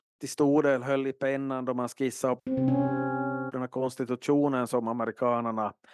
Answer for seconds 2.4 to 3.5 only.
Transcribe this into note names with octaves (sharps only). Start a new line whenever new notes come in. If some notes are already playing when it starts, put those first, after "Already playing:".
C4
C3
C#4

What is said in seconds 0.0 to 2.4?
till stor del höll i pennan då man skissade upp